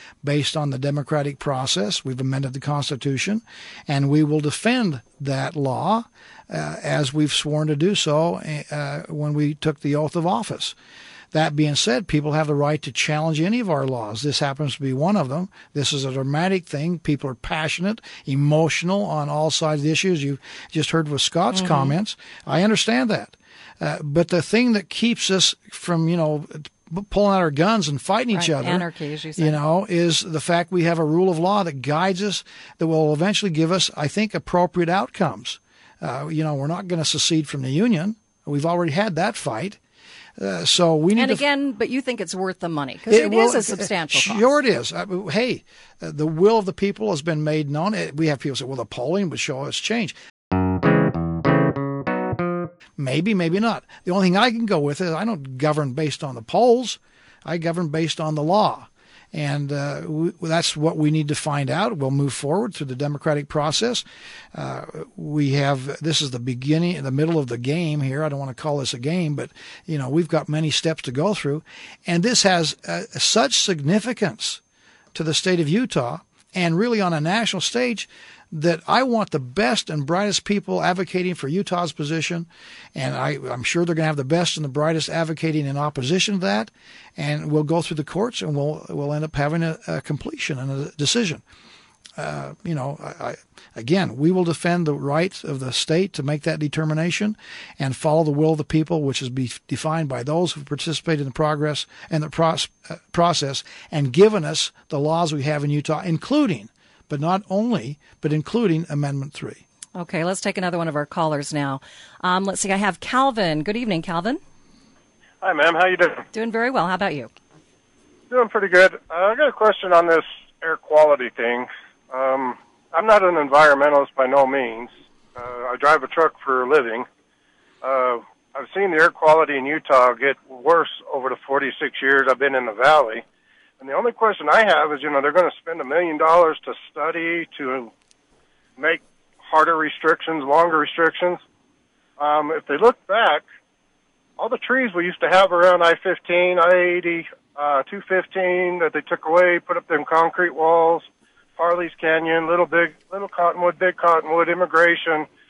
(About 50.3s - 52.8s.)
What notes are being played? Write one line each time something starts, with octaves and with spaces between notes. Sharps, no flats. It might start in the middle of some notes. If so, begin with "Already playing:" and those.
F#2
C#3 E3 G#3 C4
E2
C#3 E3 A3 C4
C#3
F#3 B3 D#4 F#4
F3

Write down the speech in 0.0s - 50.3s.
based on the democratic process. We've amended the Constitution, and we will defend that law uh, as we've sworn to do so uh, when we took the oath of office. That being said, people have the right to challenge any of our laws. This happens to be one of them. This is a dramatic thing. People are passionate, emotional on all sides of the issues. You just heard with Scott's Mhm. comments. I understand that. Uh, but the thing that keeps us from, you know, pulling out our guns and fighting each Right, other, anarchy, as you say. you know, is the fact we have a rule of law that guides us, that will eventually give us, I think, appropriate outcomes. Uh, you know, we're not going to secede from the union. We've already had that fight. Uh, so we need And again, but you think it's worth the money because it will- is a substantial cost. Sure, it is. Uh, hey, uh, the will of the people has been made known. Uh, We have people say, "Well, the polling would show us change."